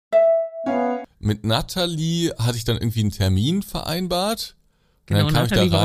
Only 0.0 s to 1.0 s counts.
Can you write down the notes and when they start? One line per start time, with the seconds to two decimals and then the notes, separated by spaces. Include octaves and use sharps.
0.12 E5
0.66 B3 C#4 C#5 F5